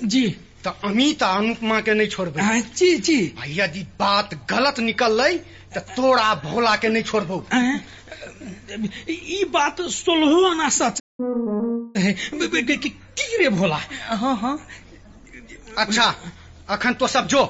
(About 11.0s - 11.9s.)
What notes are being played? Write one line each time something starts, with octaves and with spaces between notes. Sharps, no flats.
B3
A#3
G#3
A#3